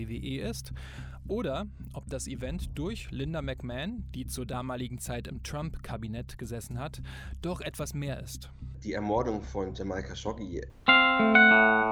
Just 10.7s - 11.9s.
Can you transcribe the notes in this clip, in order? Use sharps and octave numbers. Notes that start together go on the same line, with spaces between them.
C4 F5
A3
F#5
A2